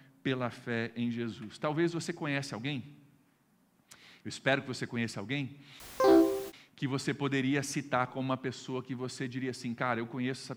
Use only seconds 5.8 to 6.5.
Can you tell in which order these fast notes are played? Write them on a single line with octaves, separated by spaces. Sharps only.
C5 G4 E4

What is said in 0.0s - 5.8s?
pela fé em Jesus. Talvez você conhece alguém, eu espero que você conheça alguém,